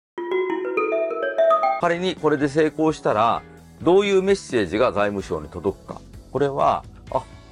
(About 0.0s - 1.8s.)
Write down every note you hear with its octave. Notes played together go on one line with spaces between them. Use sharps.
F4
F#4
E4
B4
A4
E5
A#4
C#5
E5
D#6
G5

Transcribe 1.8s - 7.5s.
仮にこれで成功したら、どういうメッセージが財務省に届くか。これは、あ、